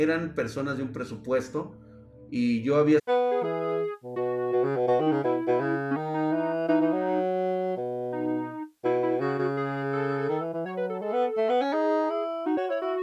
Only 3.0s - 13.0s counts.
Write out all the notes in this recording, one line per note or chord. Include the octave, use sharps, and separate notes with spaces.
B3 B4
G#4
E3 G#4
B2
B2 F#4
B2
C#3
B2
B2 F#4
D#3
D#4
C#3
B2 E4
B2
C#3
C#4
D#3 D#4
D#4
E3
E3 D#4
E3
F#3
B2
D#4
B2 E4
E4
C#3 F#4
C#3
G#4
A4
D#3
E3
E3
F#3 C#5
B4
A4
G#3 A4
B3
A3
B3
C#4
D#4 G#4
E4
D#4 F#4
F#4 C#5
E4 C#5
E4 F#4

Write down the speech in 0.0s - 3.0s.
eran personas de un presupuesto y yo había